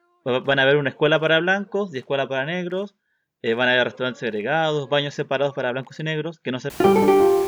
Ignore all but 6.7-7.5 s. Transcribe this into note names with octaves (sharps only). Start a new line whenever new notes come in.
F4
G3 G4
A4
D4
G4
F4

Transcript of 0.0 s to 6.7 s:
van a haber una escuela para blancos y escuela para negros, eh, van a haber restaurantes segregados, baños separados para blancos y negros, que no se